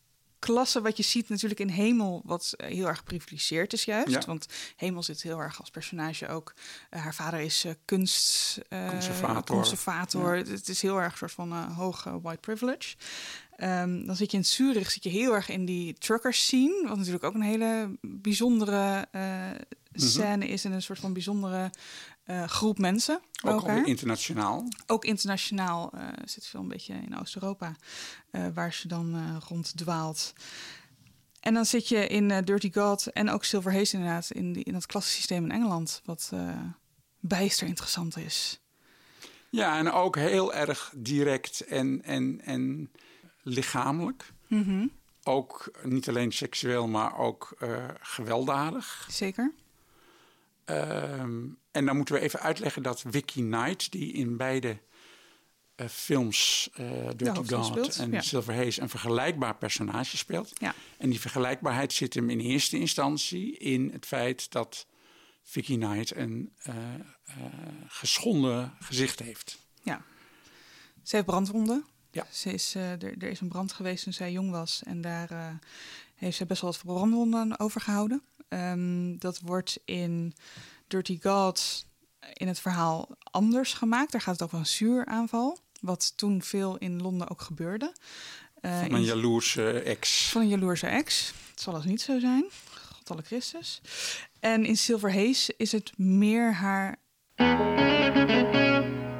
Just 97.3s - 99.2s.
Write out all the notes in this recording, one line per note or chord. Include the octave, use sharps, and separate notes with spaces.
E2 B3
G#3
C#2 C#4
D4
G#3 C#4
C#3 C#4
A3
G#3 B3
B2 C#4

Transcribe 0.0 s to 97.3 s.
klasse wat je ziet natuurlijk in Hemel, wat eh, heel erg geprivilegeerd is juist. Ja. Want Hemel zit heel erg als personage ook. eh, haar vader is eh, kunst... Conservator. conservator. Het is heel erg een soort van hoge white privilege. Ehm, dan zit je in Zurich, zit je heel erg in die trucker scene. Wat natuurlijk ook een hele bijzondere eh, scène is. En een soort van bijzondere eh, groep mensen. Ook alweer internationaal. Ook internationaal eh, zit veel een beetje in Oost-Europa, waar ze dan ronddwaalt. En dan zit je in Dirty God en ook Silver Haze inderdaad, in, die, in dat klassensysteem in Engeland, wat bijster interessant is. Ja, en ook heel erg direct en, en, en lichamelijk. Mhm, Ook niet alleen seksueel, maar ook eh, gewelddadig. Zeker. Ehm, en dan moeten we even uitleggen dat Vicky Knight, die in beide eh, films, eh Dirty God en ja. Silver Haze, een vergelijkbaar personage speelt. Ja. En die vergelijkbaarheid zit hem in eerste instantie in het feit dat Vicky Knight een geschonden gezicht heeft. Ja. Ze heeft brandwonden. Ja. Ze is, eh, er, er is een brand geweest toen zij jong was. En daar eh, heeft ze best wel wat brandwonden overgehouden. Ehm, dat wordt in Dirty God in het verhaal anders gemaakt. Daar gaat het over een zuuraanval. Wat toen veel in Londen ook gebeurde. Eh, Van een jaloerse ex. van een jaloerse ex. Het zal als niet zo zijn. God alle Christus. En in Silver Haze is het meer, haar,